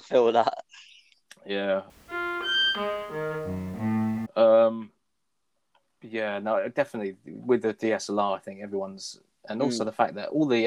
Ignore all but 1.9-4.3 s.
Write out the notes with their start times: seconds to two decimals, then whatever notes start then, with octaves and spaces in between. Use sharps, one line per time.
2.09 F4
2.41 G6
2.76 G#3
3.11 D#3
3.45 F#2
3.77 A2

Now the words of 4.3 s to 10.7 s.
um, yeah, no, definitely with the DSLR, I think everyone's, and also Mm. the fact that all the